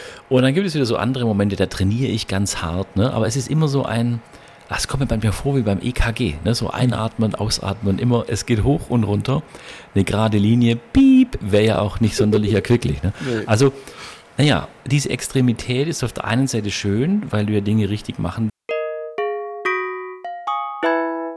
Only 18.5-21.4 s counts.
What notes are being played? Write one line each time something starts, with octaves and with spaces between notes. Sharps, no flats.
A#4 D#5
G#4 F5
F#4 C#6 D#6 A#6 B6 D7
F5
G#5 C#6 D#6
E4 B4 E5 G#5 B5 G#6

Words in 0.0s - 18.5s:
Und dann gibt es wieder so andere Momente, da trainiere ich ganz hart. Ne? Aber es ist immer so ein, das kommt mir bei mir vor wie beim EKG. Ne? So einatmen, ausatmen, immer, es geht hoch und runter. Eine gerade Linie, piep, wäre ja auch nicht sonderlich erquicklich. Ne? Nee. Also, naja, diese Extremität ist auf der einen Seite schön, weil du ja Dinge richtig machen